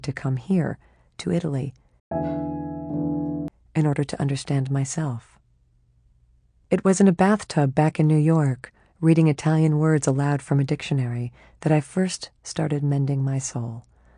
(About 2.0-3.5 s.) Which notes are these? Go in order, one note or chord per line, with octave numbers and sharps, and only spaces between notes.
E2 D3 E5 G#5
E2 D3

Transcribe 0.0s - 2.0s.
to come here, to Italy,